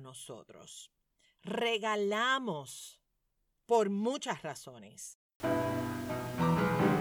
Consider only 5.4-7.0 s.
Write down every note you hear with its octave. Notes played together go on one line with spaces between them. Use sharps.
G2 B2 E4 B4
B2 D#4
E2 B4 A#5 D6
B1 G#3 B4 F6
G#1 G#2 D3 G3 G#3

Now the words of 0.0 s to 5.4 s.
nosotros. Regalamos por muchas razones